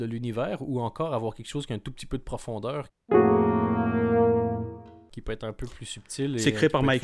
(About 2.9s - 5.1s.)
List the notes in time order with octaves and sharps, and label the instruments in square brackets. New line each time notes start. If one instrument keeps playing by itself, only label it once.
[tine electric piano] F2 A2 [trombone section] A#3 [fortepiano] F#4 G#4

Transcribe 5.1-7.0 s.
qui peut être un peu plus subtil. C'est créé par Mike.